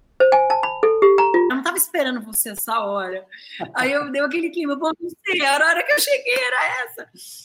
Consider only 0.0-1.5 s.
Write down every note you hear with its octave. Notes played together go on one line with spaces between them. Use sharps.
C5
G#5
A5
B5
A4
G4
A#5
F4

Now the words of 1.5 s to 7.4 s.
Eu não estava esperando você essa hora. Aí eu dei aquele clima, bom, não sei, a hora que eu cheguei era essa.